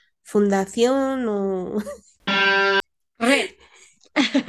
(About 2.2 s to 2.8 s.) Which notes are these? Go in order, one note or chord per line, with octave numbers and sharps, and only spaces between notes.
G3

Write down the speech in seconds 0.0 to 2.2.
fundación o...